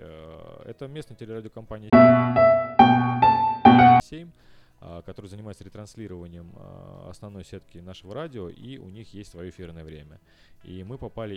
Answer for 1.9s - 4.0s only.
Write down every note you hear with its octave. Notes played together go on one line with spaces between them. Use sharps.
B2 E5
E5
B2 G5
A5
B2 G5
F#5